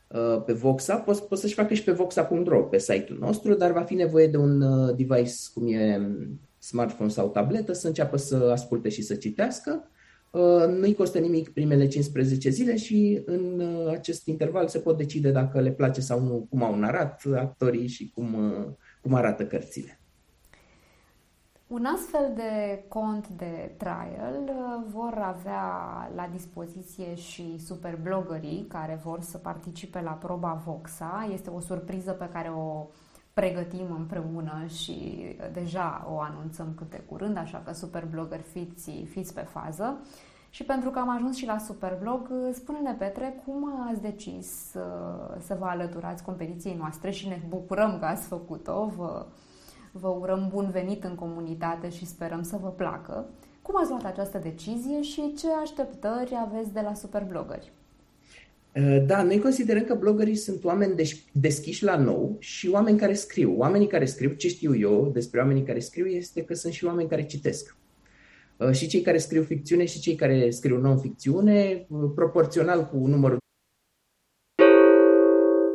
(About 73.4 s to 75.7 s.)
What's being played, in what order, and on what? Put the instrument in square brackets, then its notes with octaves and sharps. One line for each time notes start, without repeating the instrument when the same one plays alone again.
[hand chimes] E4 G4 A4 C5 C#5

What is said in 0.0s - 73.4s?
pe Voxa, poți, poți să-și facă și pe voxa.ro, pe site-ul nostru, dar va fi nevoie de un uh, device cum e smartphone sau tabletă să înceapă să asculte și să citească. Uh, nu-i costă nimic primele 15 zile și în acest interval se pot decide dacă le place sau nu cum au narat actorii și cum, cum arată cărțile. Un astfel de cont de trial uh, vor avea la dispoziție și superbloggerii care vor să participe la proba Voxa. Este o surpriză pe care o pregătim împreună și deja o anunțăm cât de curând, așa că superblogger fiți, fiți pe fază. Și pentru că am ajuns și la Superblog, uh, spune-ne, Petre, cum ați decis să, să vă alăturați competiției noastre și ne bucurăm că ați făcut-o. Vă Vă urăm bun venit în comunitate și sperăm să vă placă. Cum ați luat această decizie și ce așteptări aveți de la superblogări? Uh, da, noi considerăm că bloggerii sunt oameni deschiși la nou și oameni care scriu. Oamenii care scriu, ce știu eu despre oamenii care scriu este că sunt și oameni care citesc. Uh, și cei care scriu ficțiune și cei care scriu non-ficțiune, uh, proporțional cu numărul